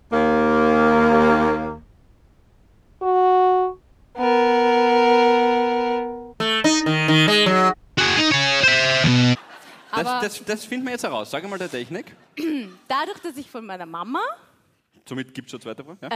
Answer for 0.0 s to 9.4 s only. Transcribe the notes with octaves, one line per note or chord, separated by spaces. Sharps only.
D#2 A#3
F#4
B3 A#4
A3
D#4
D#3
D#3
G#3
F#3
F#4 G#4
D#4
G#4 C#5
C5 E5
D#2 B2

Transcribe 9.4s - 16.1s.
Aber Das, das, das finden wir jetzt heraus. Sag mal der Technik. dadurch, dass ich von meiner Mama Somit gibt es schon eine zweite Frage.